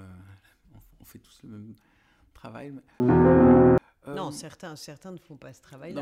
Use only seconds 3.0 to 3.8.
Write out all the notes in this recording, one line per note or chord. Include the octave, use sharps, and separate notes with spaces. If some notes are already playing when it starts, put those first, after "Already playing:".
Already playing: B2
E2
C4
B2
B2